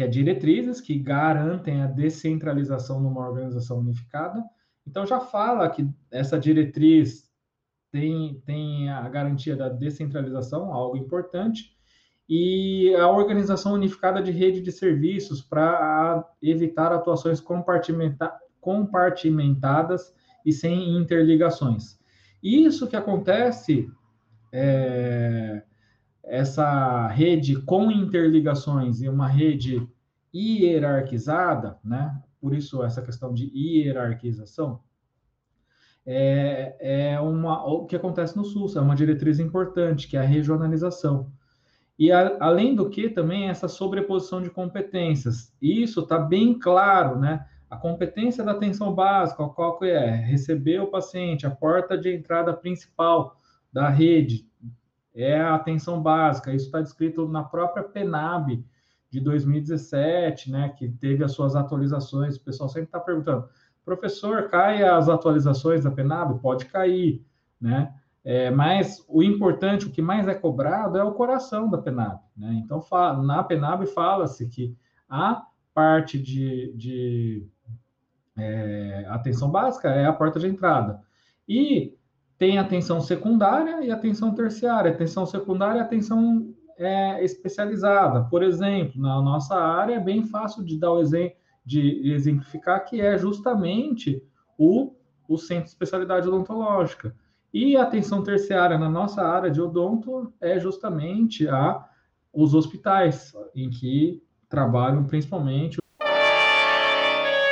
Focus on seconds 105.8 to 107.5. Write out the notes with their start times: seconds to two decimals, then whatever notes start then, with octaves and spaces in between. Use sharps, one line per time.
106.01 D#3 F#3 A3 C#4 D5
106.81 D5
107.20 C#5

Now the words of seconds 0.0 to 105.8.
é diretrizes que garantem a descentralização numa organização unificada. Então já fala que essa diretriz tem, tem a garantia da descentralização, algo importante, e a organização unificada de rede de serviços para evitar atuações compartimenta, compartimentadas e sem interligações. Isso que acontece é, essa rede com interligações e uma rede hierarquizada, né? Por isso essa questão de hierarquização é, é uma o que acontece no SUS, é uma diretriz importante, que é a regionalização. E a, além do que também essa sobreposição de competências. Isso está bem claro, né? A competência da atenção básica, qual que é? Receber o paciente, a porta de entrada principal da rede, é a atenção básica. Isso está descrito na própria PENAB de 2017, né, que teve as suas atualizações. O pessoal sempre está perguntando, professor, cai as atualizações da PENAB? Pode cair, né? É, mas o importante, o que mais é cobrado é o coração da PENAB, né? Então, na PENAB fala-se que a parte de, de é, atenção básica é a porta de entrada. E tem atenção secundária e atenção terciária. Atenção secundária é atenção é, especializada. Por exemplo, na nossa área é bem fácil de dar o exemplo, de exemplificar que é justamente o, o centro de especialidade odontológica. E a atenção terciária na nossa área de odonto é justamente a os hospitais, em que trabalham principalmente